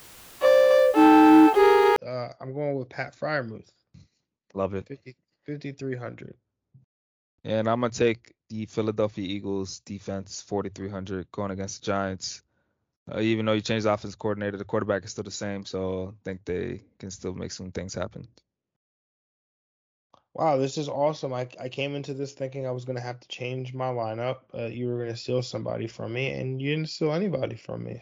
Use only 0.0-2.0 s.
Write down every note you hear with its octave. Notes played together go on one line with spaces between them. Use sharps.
C5 D5
D#4 A4 G5
G4 G#4 A#4